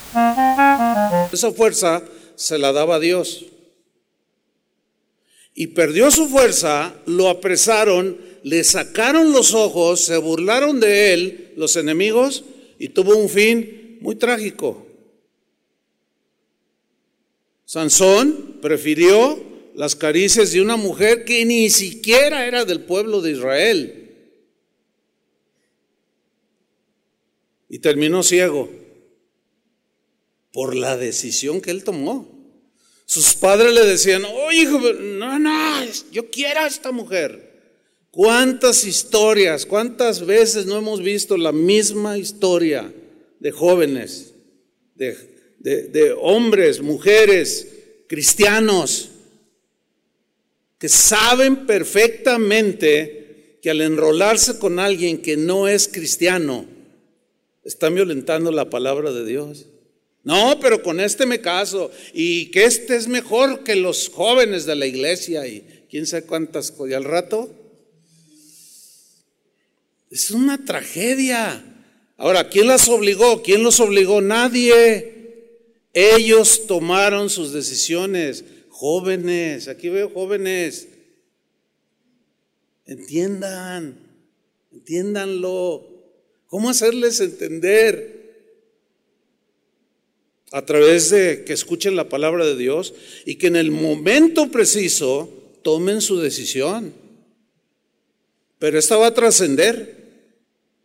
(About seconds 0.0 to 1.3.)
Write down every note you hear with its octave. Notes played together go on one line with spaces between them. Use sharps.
A#3
C4
C#4
A#3
G#3
F3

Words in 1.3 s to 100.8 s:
esa fuerza se la daba Dios. Y perdió su fuerza, lo apresaron le sacaron los ojos, se burlaron de él los enemigos y tuvo un fin muy trágico. Sansón prefirió las caricias de una mujer que ni siquiera era del pueblo de Israel. Y terminó ciego por la decisión que él tomó. Sus padres le decían, oye, hijo, no, no, yo quiero a esta mujer. ¿Cuántas historias, cuántas veces no hemos visto la misma historia de jóvenes, de, hombres, mujeres, cristianos, que saben perfectamente que al enrolarse con alguien que no es cristiano, están violentando la palabra de Dios? No, pero con este me caso y que este es mejor que los jóvenes de la iglesia y quién sabe cuántas, y al rato es una tragedia. Ahora, ¿quién las obligó? ¿Quién los obligó? Nadie. Ellos tomaron sus decisiones. Jóvenes, aquí veo jóvenes. Entiendan, entiéndanlo. ¿Cómo hacerles entender? A través de que escuchen la palabra de Dios y que en el momento preciso tomen su decisión. Pero esta va a trascender.